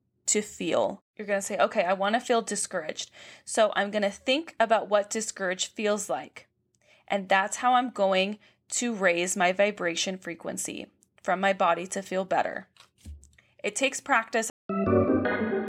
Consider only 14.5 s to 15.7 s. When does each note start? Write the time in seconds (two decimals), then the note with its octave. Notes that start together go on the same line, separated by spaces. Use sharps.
14.69 G3 E5
14.86 G2 A#3 C#4 F#4 D5
15.08 C4 D#4 G4
15.25 B4 D#5 F#5 G#5 A#5 C6
15.40 A3
15.52 G4